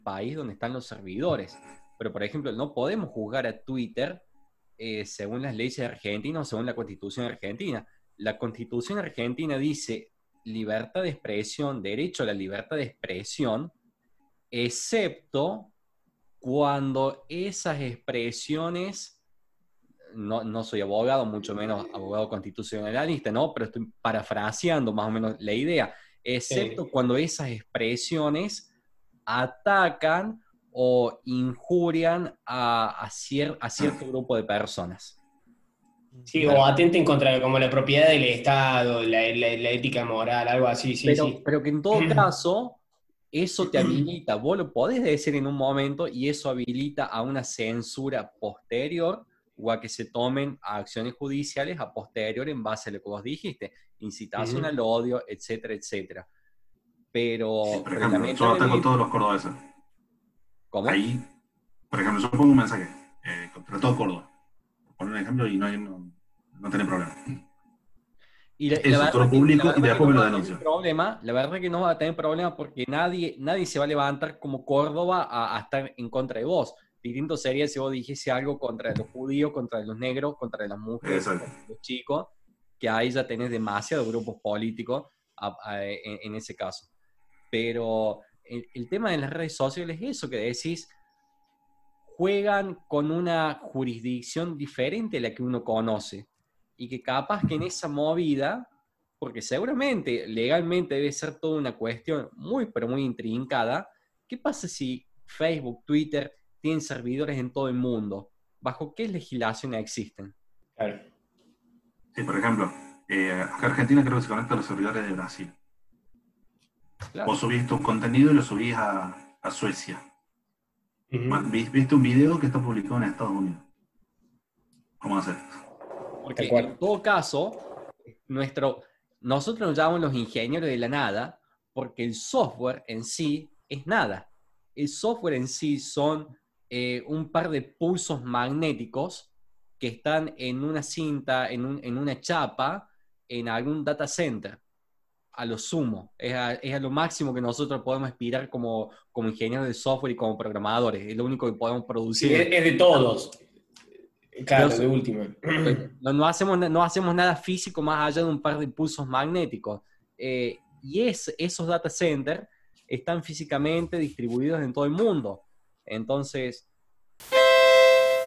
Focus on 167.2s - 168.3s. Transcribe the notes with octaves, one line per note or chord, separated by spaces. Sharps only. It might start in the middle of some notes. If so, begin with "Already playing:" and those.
C5 E5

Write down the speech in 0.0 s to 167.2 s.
país donde están los servidores. Pero, por ejemplo, no podemos juzgar a Twitter eh, según las leyes de Argentina o según la constitución argentina. La constitución argentina dice libertad de expresión, derecho a la libertad de expresión, excepto cuando esas expresiones no, soy abogado, mucho menos abogado constitucionalista, ¿no? Pero estoy parafraseando más o menos la idea, excepto cuando esas expresiones atacan o injurian a, a, cierto grupo de personas. Sí, o atenten contra como la propiedad del Estado, la, ética moral, algo así, sí, pero, sí. Pero que en todo caso, eso te habilita, vos lo podés decir en un momento y eso habilita a una censura posterior o a que se tomen acciones judiciales a posterior en base a lo que vos dijiste, incitación al odio, etcétera, etcétera. Pero, por ejemplo, yo ataco todos los cordobeses. ¿Cómo? Ahí, por ejemplo, yo pongo un mensaje eh, contra todo Córdoba, por un ejemplo, y no, hay, no, no tiene problema. Y la, Eso, todo público y después me lo denuncio. Problema, la verdad que no va a tener problema porque nadie, nadie se va a levantar como Córdoba a, a estar en contra de vos distinto sería si vos dijese algo contra los judíos, contra los negros, contra las mujeres, contra los chicos, que ahí ya tenés demasiados grupos políticos en, ese caso. Pero el, tema de las redes sociales es eso que decís, juegan con una jurisdicción diferente a la que uno conoce y que capaz que en esa movida, porque seguramente legalmente debe ser toda una cuestión muy, pero muy intrincada, ¿qué pasa si Facebook, Twitter tienen servidores en todo el mundo. ¿Bajo qué legislación existen? Claro. Sí, por ejemplo, Eh, Argentina creo que se conecta a los servidores de Brasil. Vos subís tu contenido y lo subís a, a Suecia. Viste un video que está publicado en Estados Unidos. ¿Cómo hacer Porque en todo caso, nuestro, nosotros nos llamamos los ingenieros de la nada porque el software en sí es nada. El software en sí son eh, un par de pulsos magnéticos que están en una cinta, en, un, en una chapa, en algún data center a lo sumo, es a, lo máximo que nosotros podemos aspirar como, como ingenieros de software y como programadores, es lo único que podemos producir. es, de todos. Claro, de última. No, hacemos, no hacemos nada físico más allá de un par de pulsos magnéticos. Eh, y es, esos data centers están físicamente distribuidos en todo el mundo. Entonces,